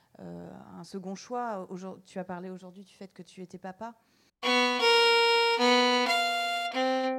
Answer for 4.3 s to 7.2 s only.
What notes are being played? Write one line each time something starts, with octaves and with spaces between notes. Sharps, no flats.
B3 C#6
A#4
B3
F5
C4